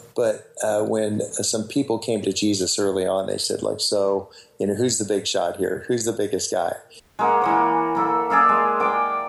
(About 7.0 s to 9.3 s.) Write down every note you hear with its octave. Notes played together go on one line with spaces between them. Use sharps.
G#3 A#3 F#5
E3 A#3 C#5
A#3 A4 E5
G#4 D5 E5 F5
G#3
D5 G5 D6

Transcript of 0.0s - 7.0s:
but uh, when some people came to Jesus early on, they said, like, so, you know, who's the big shot here? Who's the biggest guy?